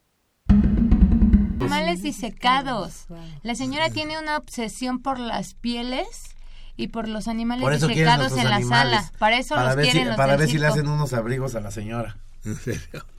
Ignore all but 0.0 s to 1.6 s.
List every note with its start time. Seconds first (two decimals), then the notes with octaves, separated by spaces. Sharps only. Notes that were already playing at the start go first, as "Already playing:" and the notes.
0.49 G#3
0.64 G#3
0.77 A#3
0.91 B3
1.01 F#3
1.12 A#3
1.21 G#3
1.33 G#3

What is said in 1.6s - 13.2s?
Animales disecados. La señora tiene una obsesión por las pieles y por los animales Por disecados en la animales. sala. Para eso para los quieren si, los Para ver si le hacen unos abrigos a la señora. En serio.